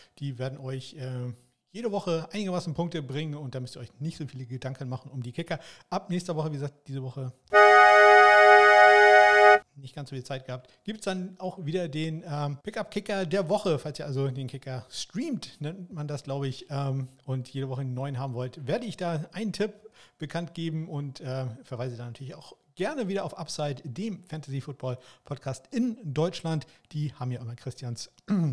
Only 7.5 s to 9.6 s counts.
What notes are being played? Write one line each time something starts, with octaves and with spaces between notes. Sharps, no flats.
G#4 D#5 F#5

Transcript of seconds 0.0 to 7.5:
die werden euch äh, jede Woche einigermaßen Punkte bringen und da müsst ihr euch nicht so viele Gedanken machen um die Kicker. Ab nächster Woche, wie gesagt, diese Woche